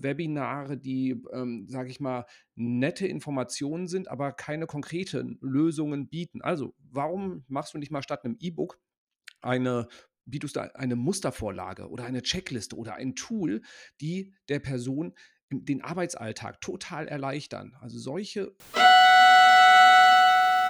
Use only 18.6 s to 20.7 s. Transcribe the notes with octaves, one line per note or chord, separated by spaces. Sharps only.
E5 F#5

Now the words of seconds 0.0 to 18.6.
Webinare, die, ähm, sage ich mal, nette Informationen sind, aber keine konkreten Lösungen bieten. Also, warum machst du nicht mal statt einem E-Book eine bietest du eine Mustervorlage oder eine Checkliste oder ein Tool, die der Person den Arbeitsalltag total erleichtern. Also solche